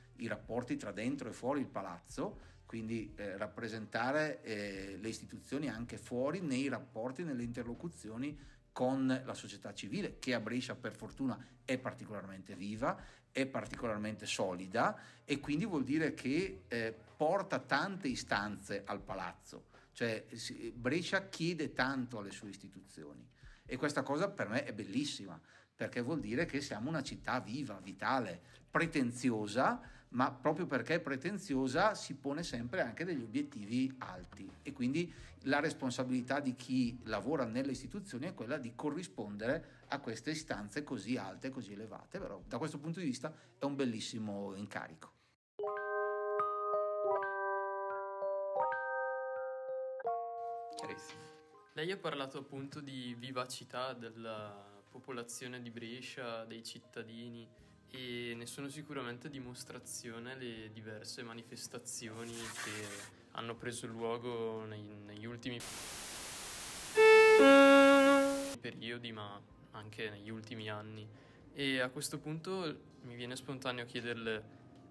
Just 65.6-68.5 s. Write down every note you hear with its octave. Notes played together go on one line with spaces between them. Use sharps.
A4
C#4